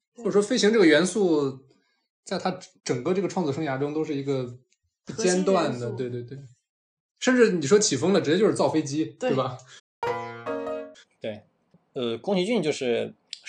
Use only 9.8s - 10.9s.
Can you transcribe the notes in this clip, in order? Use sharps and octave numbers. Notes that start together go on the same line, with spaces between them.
A#4
A#2 B4
A#3 C#4 D#5
D#5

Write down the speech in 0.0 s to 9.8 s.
或者说飞行这个元素，在他整个这个创作生涯中都是一个不间断的，对对对。甚至你说起风了，直接就是造飞机，对对吧？